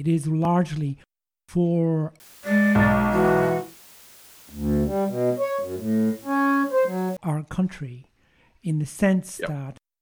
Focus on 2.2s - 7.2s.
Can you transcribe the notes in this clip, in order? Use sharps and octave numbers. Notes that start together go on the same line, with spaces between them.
G#3 D5
B1
E3 F#4
D2
G3
B2
C#5
F#2
A2
C#4
C5
F#3